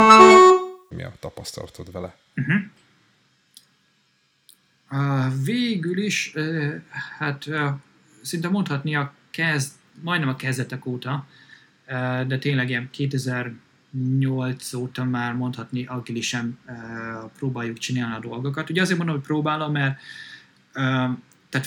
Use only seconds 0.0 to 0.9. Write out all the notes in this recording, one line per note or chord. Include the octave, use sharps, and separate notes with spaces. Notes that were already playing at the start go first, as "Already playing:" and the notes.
Already playing: A3
E6
F#4
C#6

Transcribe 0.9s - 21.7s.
mi a tapasztalatod vele? Uh-huh. Végül is, hát szinte mondhatni a kezd, majdnem a kezdetek óta, de tényleg ilyen 2008 óta már mondhatni agilisen próbáljuk csinálni a dolgokat. Ugye azért mondom, hogy próbálom, mert tehát